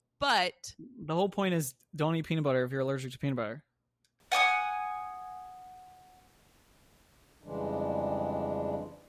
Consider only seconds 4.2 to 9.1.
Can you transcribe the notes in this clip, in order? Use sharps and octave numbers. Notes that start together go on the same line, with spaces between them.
F#5 G#5 D6 D#6
F2 C#3 E3 G3 G#3 D4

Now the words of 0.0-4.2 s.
But the whole point is don't eat peanut butter if you're allergic to peanut butter.